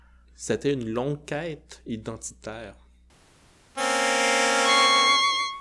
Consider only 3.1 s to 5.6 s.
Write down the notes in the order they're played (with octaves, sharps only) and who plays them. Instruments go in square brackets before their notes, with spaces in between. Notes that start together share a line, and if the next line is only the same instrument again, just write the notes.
[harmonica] A#3 C4 C#4
[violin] C#6 C7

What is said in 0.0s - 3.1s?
C'était une longue quête identitaire.